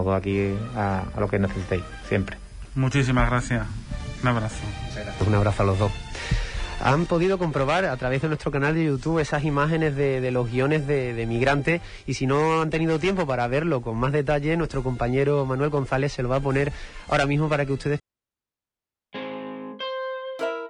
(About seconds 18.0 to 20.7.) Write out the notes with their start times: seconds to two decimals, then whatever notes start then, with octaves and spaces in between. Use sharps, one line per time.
19.14 G#3 C4
19.80 C5
20.39 E4 A#4 E5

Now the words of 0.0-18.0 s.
dos aquí a, a lo que necesitéis, siempre. Muchísimas gracias. Un abrazo. Un abrazo a los dos han podido comprobar a través de nuestro canal de YouTube esas imágenes de, los guiones de, de, migrantes y si no han tenido tiempo para verlo con más detalle, nuestro compañero Manuel González se lo va a poner ahora mismo para que ustedes